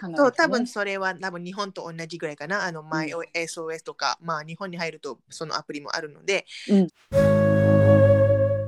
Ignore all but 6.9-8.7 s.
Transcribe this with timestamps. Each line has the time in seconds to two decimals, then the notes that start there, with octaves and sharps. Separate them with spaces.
7.14 G#1 C#5